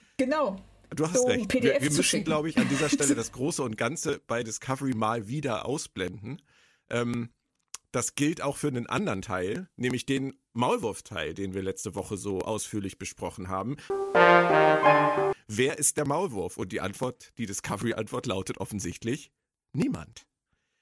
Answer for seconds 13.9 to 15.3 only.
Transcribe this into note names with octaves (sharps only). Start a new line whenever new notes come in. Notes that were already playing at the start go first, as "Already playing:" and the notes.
Already playing: G4
F3 A#4 D5 F5
D#3 G4
D3 D5 G#5 C6
G4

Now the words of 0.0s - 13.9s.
Genau. Du hast so recht. wir, wir müssen, glaube ich, an dieser Stelle das Große und Ganze bei Discovery mal wieder ausblenden. Ähm, das gilt auch für einen anderen Teil, nämlich den Maulwurf-Teil, den wir letzte Woche so ausführlich besprochen haben.